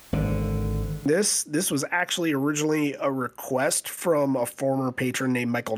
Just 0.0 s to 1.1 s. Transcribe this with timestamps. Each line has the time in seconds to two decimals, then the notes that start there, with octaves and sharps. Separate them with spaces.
0.13 G#1 D3